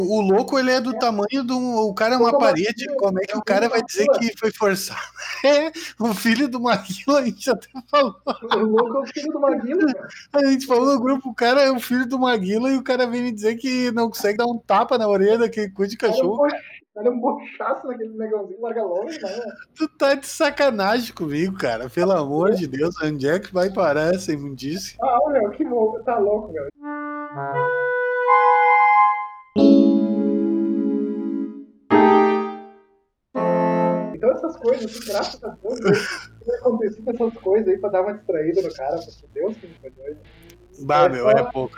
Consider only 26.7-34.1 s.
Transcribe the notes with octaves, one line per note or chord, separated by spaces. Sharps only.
D4
C#3
B4
G#5 C6
G#3 A3 C#4 E4 G#4
A3 D#4 G4 G#4
F3 G#3 A3 C4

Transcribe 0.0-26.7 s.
O louco, ele é do tamanho do. O cara é uma Como parede. Como é que É o um cara vai dizer que foi forçado? É, o filho do Maguila, a gente até falou. O louco é o filho do Maguila, cara. A gente falou no grupo, o cara é o filho do Maguila e o cara vem me dizer que não consegue dar um tapa na orelha daquele cu de um cachorro. Bo- Olha um bochaço naquele negãozinho larga longe, né? Tu tá de sacanagem comigo, cara. Pelo amor de Deus, onde é que vai parar essa imundície? Ah, meu, que louco, tá louco, meu.